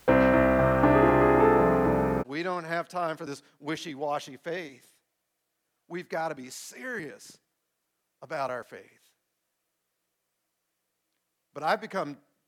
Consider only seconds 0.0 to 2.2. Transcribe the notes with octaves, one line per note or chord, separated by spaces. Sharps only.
C2 C4
C2
C3
C3 D4
G#4
F4
C3
G#4
C2
A4
F3
C2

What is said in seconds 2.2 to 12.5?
We don't have time for this wishy washy faith. We've got to be serious about our faith. But I've become